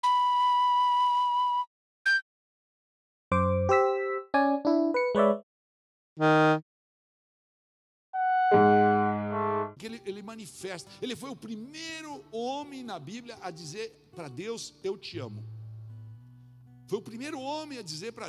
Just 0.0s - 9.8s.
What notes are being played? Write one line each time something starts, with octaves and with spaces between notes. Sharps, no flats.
B5
G6
F#2 C5 D6
G4 C5 E6 B6
C#4 D5 G#5
D4 E4
B4 C#7
G#3 B4 C#5 D5 E5
D#3
F#5
G#2 G#3
A3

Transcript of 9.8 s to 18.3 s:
que ele, ele manifesta, ele foi o primeiro homem na Bíblia a dizer para Deus: Eu te amo. Foi o primeiro homem a dizer para